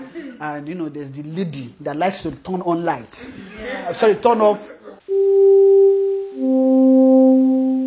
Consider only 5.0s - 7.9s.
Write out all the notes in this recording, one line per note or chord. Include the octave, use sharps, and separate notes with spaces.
G4
C4